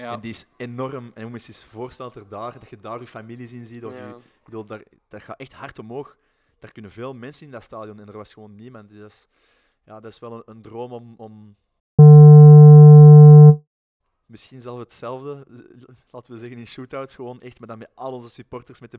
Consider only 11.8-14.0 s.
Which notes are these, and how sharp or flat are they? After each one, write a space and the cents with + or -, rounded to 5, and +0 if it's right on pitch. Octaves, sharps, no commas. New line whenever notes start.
D3 +30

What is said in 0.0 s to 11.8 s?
Ja. En die is enorm. En je moet je voorstellen dat, er daar, dat je daar je families in ziet. Of Ja. je, ik bedoel, daar, dat gaat echt hard omhoog. Daar kunnen veel mensen in dat stadion en er was gewoon niemand. Dus dat is, ja, dat is wel een, een droom om, om